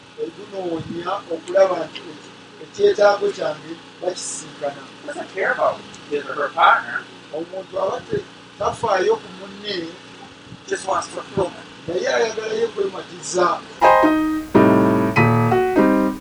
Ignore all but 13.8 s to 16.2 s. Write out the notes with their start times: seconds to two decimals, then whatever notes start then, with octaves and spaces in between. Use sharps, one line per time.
13.81 C5 D#5 G5 G#5 A#5 B5
14.03 D#4 D#5
14.54 A2 C3 G3 D#4
15.16 D#1 B6 D#7
15.51 F#4
15.76 G3 C4 D#4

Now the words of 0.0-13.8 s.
egunoonya okulaba nti ekyetaago kyange bakisinkana. Omuntu aba te- tafaayo ku munne naye ayagalayo kwematiza